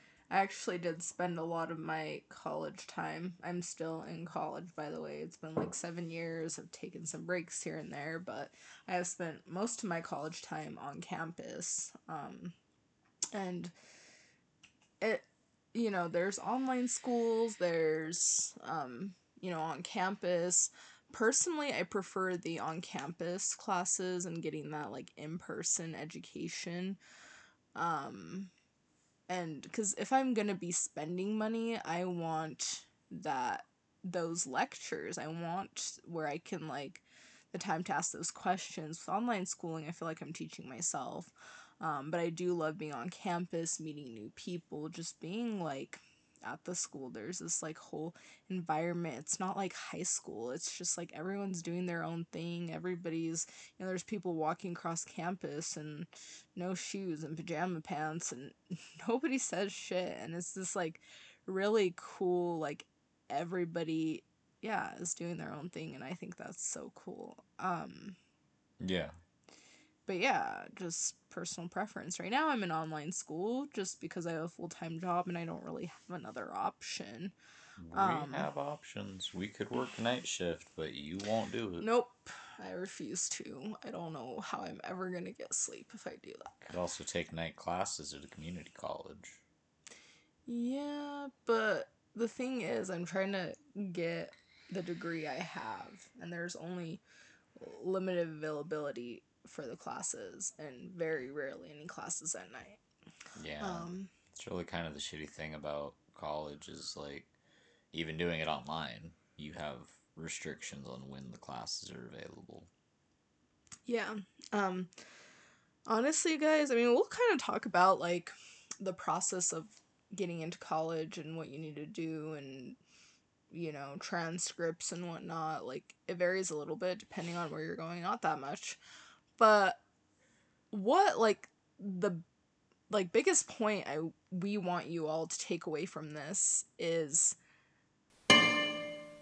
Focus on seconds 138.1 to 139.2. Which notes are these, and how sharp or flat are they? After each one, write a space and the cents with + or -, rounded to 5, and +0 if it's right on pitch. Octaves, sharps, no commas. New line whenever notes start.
D5 +15 C6 +15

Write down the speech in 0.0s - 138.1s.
I actually did spend a lot of my college time. I'm still in college, by the way. It's been like seven years. I've taken some breaks here and there, but I have spent most of my college time on campus. Um, and it, you know, there's online schools, there's, um, you know, on campus. Personally, I prefer the on campus classes and getting that like in person education. Um and because if i'm gonna be spending money i want that those lectures. I want where i can like the time to ask those questions. With online schooling i feel like i'm teaching myself um, but i do love being on campus meeting new people just being like at the school. There's this like whole environment. It's not like high school. It's just like everyone's doing their own thing. Everybody's you know there's people walking across campus and no shoes and pajama pants and nobody says shit. And it's this like really cool like everybody yeah is doing their own thing. And i think that's so cool. Um Yeah. But yeah just personal preference right now i'm in online school just because i have a full-time job and i don't really have another option We Um, have options. We could work night shift, but you won't do it. nope i refuse to i don't know how i'm ever gonna get sleep if i do that Could also take night classes at a community college. Yeah, but the thing is, I'm trying to get the degree I have, and there's only limited availability for the classes, and very rarely any classes at night. Yeah. Um, It's really kind of the shitty thing about college is like even doing it online, you have restrictions on when the classes are available. yeah. Um, honestly, guys, I mean, we'll kind of talk about like the process of getting into college and what you need to do and you know transcripts and whatnot like it varies a little bit depending on where you're going not that much but what like the like biggest point i we want you all to take away from this is